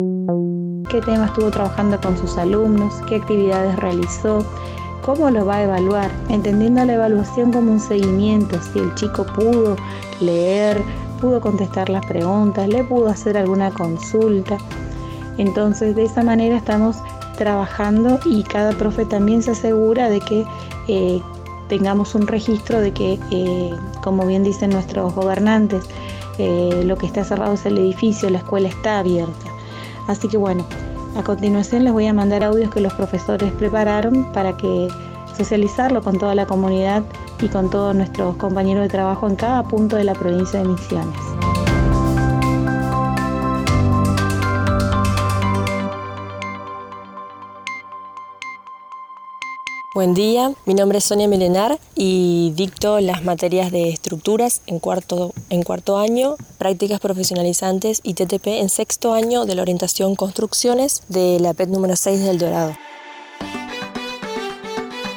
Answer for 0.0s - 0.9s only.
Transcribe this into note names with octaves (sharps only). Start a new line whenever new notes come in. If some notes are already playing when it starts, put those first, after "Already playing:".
Already playing: F#3
F3